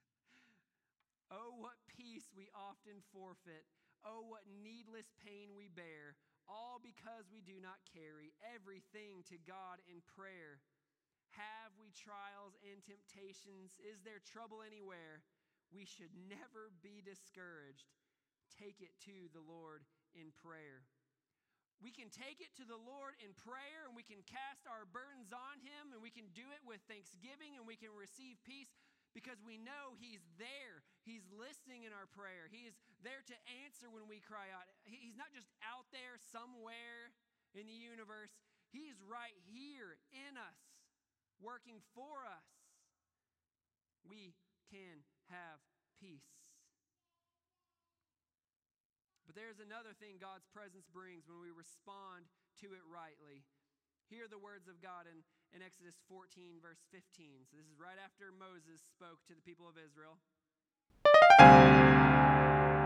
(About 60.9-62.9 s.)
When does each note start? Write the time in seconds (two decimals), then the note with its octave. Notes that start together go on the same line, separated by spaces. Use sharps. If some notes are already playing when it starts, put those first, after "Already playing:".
61.05 D5
61.14 D#5
61.22 F5
61.30 G5
61.39 D2 C3 G3 C4 F5 G#5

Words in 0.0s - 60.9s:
oh, what peace we often forfeit. Oh, what needless pain we bear, all because we do not carry everything to God in prayer. Have we trials and temptations? Is there trouble anywhere? We should never be discouraged. Take it to the Lord in prayer. We can take it to the Lord in prayer and we can cast our burdens on Him and we can do it with thanksgiving and we can receive peace because we know He's there. He's listening in our prayer. He is there to answer when we cry out. He's not just out there somewhere in the universe, He's right here in us working for us, we can have peace. But there's another thing God's presence brings when we respond to it rightly. Hear the words of God in, in Exodus 14, verse 15. So this is right after Moses spoke to the people of Israel.